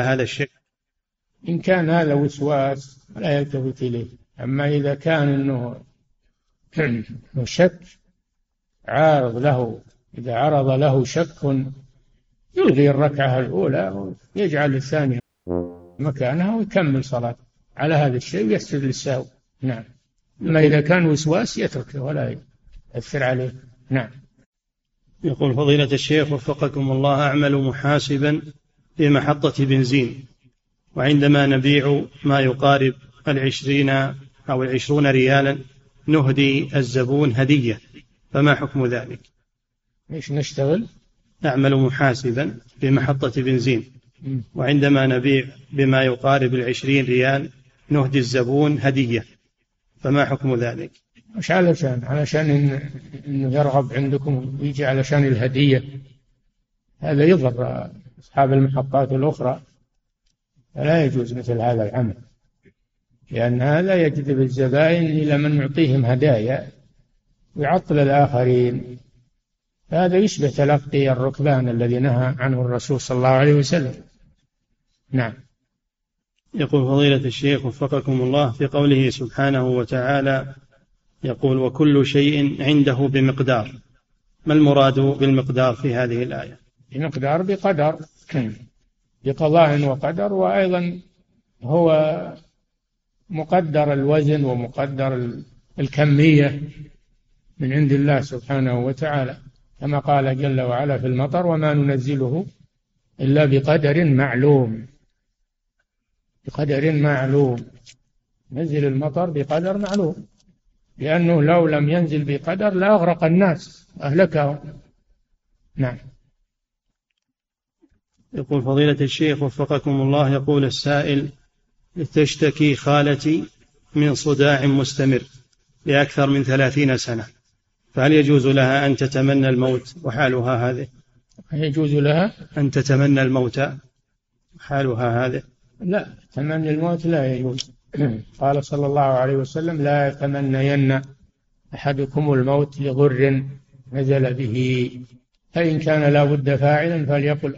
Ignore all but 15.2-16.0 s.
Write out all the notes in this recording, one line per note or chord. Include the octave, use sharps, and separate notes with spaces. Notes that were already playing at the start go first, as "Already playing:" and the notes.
F2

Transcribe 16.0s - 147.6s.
مكانها ويكمل صلاته على هذا الشيء ويسجد للسهو. نعم. أما إذا كان وسواس يتركه ولا يأثر عليه. نعم. يقول فضيلة الشيخ وفقكم الله أعمل محاسبا في محطة بنزين وعندما نبيع ما يقارب العشرين أو العشرون ريالا نهدي الزبون هدية. فما حكم ذلك؟ إيش نشتغل؟ نعمل محاسبا في محطة بنزين وعندما نبيع بما يقارب العشرين ريال نهدي الزبون هدية. فما حكم ذلك؟ مش علشان علشان إن إنه يرغب عندكم ويجي علشان الهدية. هذا يضر أصحاب المحطات الأخرى. فلا يجوز مثل هذا العمل. لأن هذا يجذب الزبائن إلى من يعطيهم هدايا ويعطل الآخرين. هذا يشبه تلقي الركبان الذي نهى عنه الرسول صلى الله عليه وسلم. نعم. يقول فضيلة الشيخ وفقكم الله في قوله سبحانه وتعالى يقول وكل شيء عنده بمقدار. ما المراد بالمقدار في هذه الآية؟ بمقدار بقدر. بقضاء وقدر وأيضا هو مقدر الوزن ومقدر الكمية من عند الله سبحانه وتعالى. كما قال جل وعلا في المطر وما ننزله إلا بقدر معلوم. بقدر معلوم. نزل المطر بقدر معلوم. لأنه لو لم ينزل بقدر لأغرق الناس أهلكهم. نعم. يقول فضيلة الشيخ وفقكم الله يقول السائل تشتكي خالتي من صداع مستمر لأكثر من ثلاثين سنة. فهل يجوز لها أن تتمنى الموت وحالها هذه؟ يجوز لها؟ أن تتمنى الموت حالها هذه؟ لا تمني الموت لا يجوز. قال صلى الله عليه وسلم لا يتمنين أحدكم الموت لغر نزل به. فإن كان لا بد فاعلا فليقل